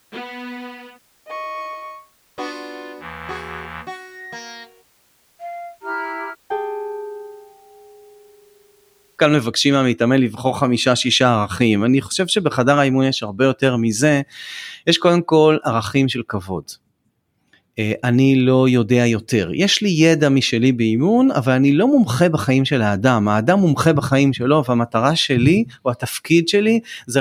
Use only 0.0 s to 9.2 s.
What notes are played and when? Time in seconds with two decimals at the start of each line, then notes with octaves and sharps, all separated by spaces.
0.13 B3
1.27 D#5 C#6
2.38 B3 D4 F4 F#4
3.00 D#2 E3
3.29 F#4 G#4
3.87 F#4 A#6
4.32 A#3
5.41 F5
5.82 E4 G4 A#5 F6
6.50 G4 G#4 G5 A5